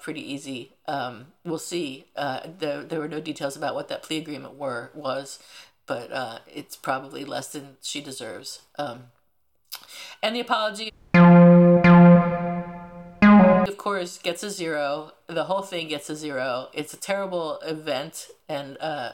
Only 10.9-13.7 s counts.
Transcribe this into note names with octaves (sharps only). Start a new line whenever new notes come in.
F3
F3
G#3
F#3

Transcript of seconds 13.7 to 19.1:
of course, gets a zero. The whole thing gets a zero. It's a terrible event and uh,